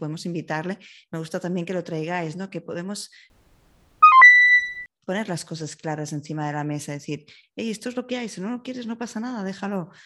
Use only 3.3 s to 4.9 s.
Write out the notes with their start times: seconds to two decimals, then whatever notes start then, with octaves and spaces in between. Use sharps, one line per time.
4.02 D#6
4.12 C6
4.22 B6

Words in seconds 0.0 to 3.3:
Podemos invitarle. Me gusta también que lo traigáis, ¿no? Que podemos